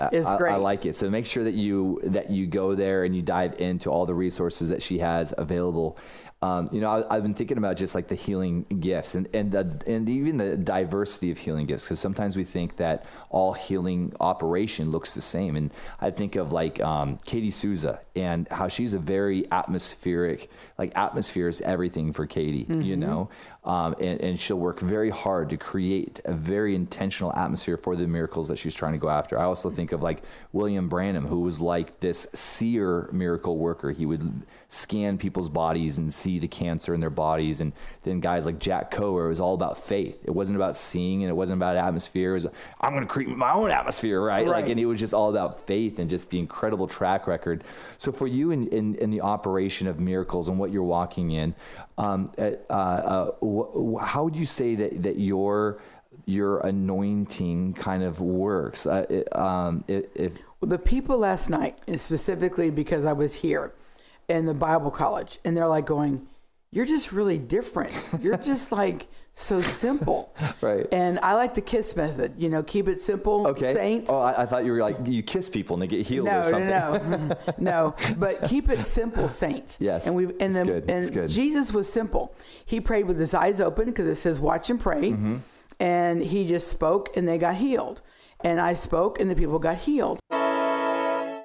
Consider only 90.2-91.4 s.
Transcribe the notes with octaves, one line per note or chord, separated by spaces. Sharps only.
E3 C#4 E4 A4 A#4 D#5 E5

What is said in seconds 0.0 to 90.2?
I, It's I- I, like it. So make sure that you that you go there and you dive into all the resources that she has available. Um, you know, I, I've been thinking about just like the healing gifts and and the, and even the diversity of healing gifts because sometimes we think that all healing operation looks the same. And I think of like um, Katie Souza and how she's a very atmospheric, like atmosphere is everything for Katie. You Mm-hmm. know, um, and, and she'll work very hard to create a very intentional atmosphere for the miracles that she's trying to go after. I also think of like William Branham, who was like this seer miracle worker. He would scan people's bodies and see the cancer in their bodies. And then guys like Jack Coe, it was all about faith. It wasn't about seeing and it wasn't about atmosphere. It was, I'm going to create my own atmosphere, right? Like, and it was just all about faith and just the incredible track record. So for you in, in, in the operation of miracles and what you're walking in, um, uh, uh, how would you say that, that your your anointing kind of works? Uh, it- um, if Well, the people last night, and specifically because I was here in the Bible college, and they're like going, You're just really different. You're just like so simple. Right. And I like the KISS method, you know, keep it simple, okay, saints. oh, I, I thought you were like you kiss people and they get healed no, or something. no, no, no. But keep it simple, saints. Yes, and we've and it's then good, and it's good. Jesus was simple. He prayed with his eyes open because it says watch and pray, Mm-hmm. and he just spoke and they got healed. And I spoke and the people got healed.